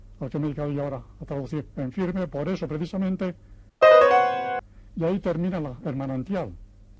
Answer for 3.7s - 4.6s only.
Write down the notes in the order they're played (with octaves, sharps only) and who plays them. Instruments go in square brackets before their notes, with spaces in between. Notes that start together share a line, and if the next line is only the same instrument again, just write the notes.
[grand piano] C5 [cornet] D#5
[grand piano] B4
C#5
F#5